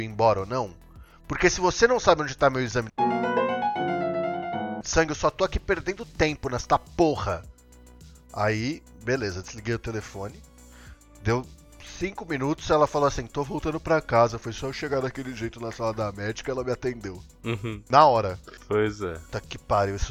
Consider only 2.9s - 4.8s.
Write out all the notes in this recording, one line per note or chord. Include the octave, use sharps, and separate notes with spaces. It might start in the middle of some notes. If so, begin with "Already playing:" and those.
B2 F#3 A#3 G#5
F5
B4
C5
F#5
G#5
F#2 D3 F3 F#5
F5
E5
E5
F5
F#5
F5
G#2 E3 A3 F#5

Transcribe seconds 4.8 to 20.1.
de sangue, eu só tô aqui perdendo tempo nesta porra. Aí, beleza, desliguei o telefone. Deu cinco minutos, ela falou assim: tô voltando pra casa. Foi só eu chegar daquele jeito na sala da médica ela me atendeu. Uhum. Na hora. Pois é. Tá que pariu. Esse